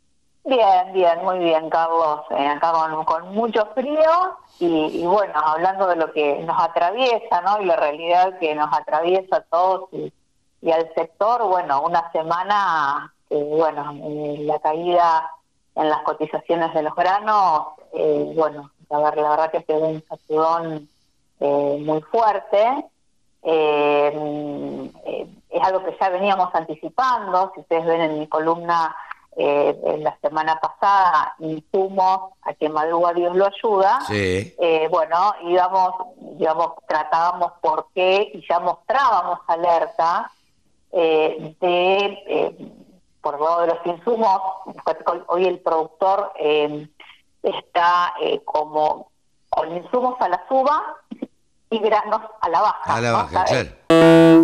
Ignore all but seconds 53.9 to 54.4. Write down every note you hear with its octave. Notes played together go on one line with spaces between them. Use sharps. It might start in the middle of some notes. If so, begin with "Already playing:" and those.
Already playing: E3
E4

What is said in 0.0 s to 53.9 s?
Bien, bien, muy bien, Carlos. Eh, acá con, con, mucho frío Y, bueno, hablando de lo que nos atraviesa, ¿no? Y la realidad que nos atraviesa a todos y, al sector, bueno, una semana, bueno, eh, la caída en las cotizaciones de los granos, eh, bueno, la, la verdad que pegó un sacudón eh, muy fuerte. Eh, es algo que ya veníamos anticipando, si ustedes ven en mi columna eh, en la semana pasada, insumos a que madruga Dios lo ayuda, eh, bueno, íbamos, digamos, tratábamos por qué y ya mostrábamos alerta eh, de, por lado de los insumos, hoy el productor está como con insumos a la suba y granos a la baja. A la baja,